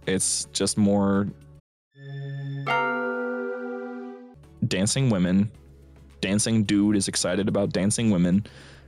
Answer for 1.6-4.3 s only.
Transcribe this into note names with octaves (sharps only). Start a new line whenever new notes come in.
C#3 A6
B3 G4 A4 B4 F5 A#5 D6 F6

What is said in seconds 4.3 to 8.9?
dancing women. Dancing dude is excited about dancing women.